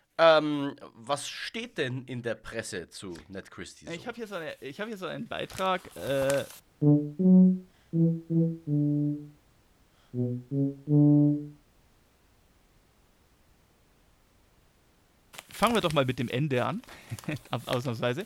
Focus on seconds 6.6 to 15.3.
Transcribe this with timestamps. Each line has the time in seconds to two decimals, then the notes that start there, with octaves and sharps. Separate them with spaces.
6.82 D3
7.19 F#3
7.93 E3
8.30 E3
8.67 D3
10.14 B2
10.52 C#3
10.88 D3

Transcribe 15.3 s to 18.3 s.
fangen wir doch mal mit dem Ende an, ausnahmsweise.